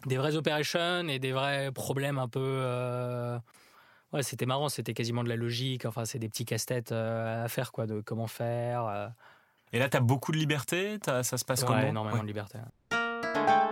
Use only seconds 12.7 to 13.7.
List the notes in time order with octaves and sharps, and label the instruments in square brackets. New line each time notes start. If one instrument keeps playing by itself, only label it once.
[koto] A#3 A#4
E4
D3 G#3 A3
[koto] G#3 A3 A4 [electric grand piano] G5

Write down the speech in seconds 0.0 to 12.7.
Des vraies operations et des vrais problèmes un peu. Euh, ouais, c'était marrant, c'était quasiment de la logique. Enfin, c'est des petits casse-têtes euh, à faire, quoi, de comment faire. Et là, tu as beaucoup de liberté Ça se passe ouais, comment énormément de liberté.